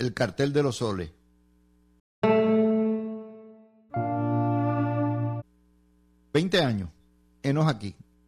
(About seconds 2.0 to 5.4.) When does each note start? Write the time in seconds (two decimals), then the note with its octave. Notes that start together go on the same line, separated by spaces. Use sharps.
2.23 A3
3.94 A#2 D4 F5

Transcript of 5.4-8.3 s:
20 años enos aquí.